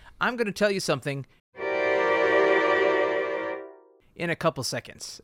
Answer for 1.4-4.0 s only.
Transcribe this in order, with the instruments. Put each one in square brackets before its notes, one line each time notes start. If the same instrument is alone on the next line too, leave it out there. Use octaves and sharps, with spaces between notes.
[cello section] E4 F#4 G4 A#4 C5 D5